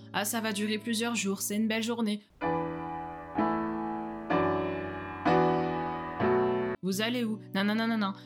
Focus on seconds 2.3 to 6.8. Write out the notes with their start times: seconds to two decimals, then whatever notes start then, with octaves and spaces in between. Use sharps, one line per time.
2.41 E2 E3 D4 B4 D5
3.35 E2 E3 A3 E4
4.30 F#2 E3 D4 F#4 D5
5.25 E2 E3 B3 D4 F#4
6.20 B2 F#3 A3 F#4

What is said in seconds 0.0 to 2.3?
Ah, ça va durer plusieurs jours. C'est une belle journée.